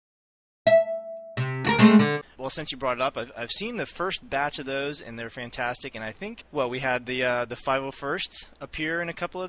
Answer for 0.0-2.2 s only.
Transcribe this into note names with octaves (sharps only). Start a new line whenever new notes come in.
E5
C3
D2 F#4 A#4
G#3 A3 C4
D3